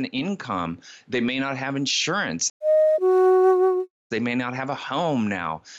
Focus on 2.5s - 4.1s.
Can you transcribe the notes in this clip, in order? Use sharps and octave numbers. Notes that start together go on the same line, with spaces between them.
D#5
F#4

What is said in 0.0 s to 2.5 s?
an income. They may not have insurance.